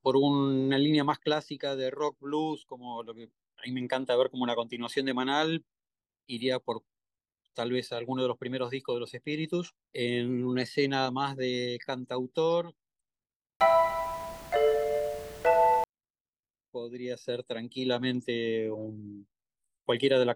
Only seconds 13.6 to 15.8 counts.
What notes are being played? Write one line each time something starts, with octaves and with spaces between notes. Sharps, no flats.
E5 G5 B5 E6
A4 D5 F5
B4 E5 A5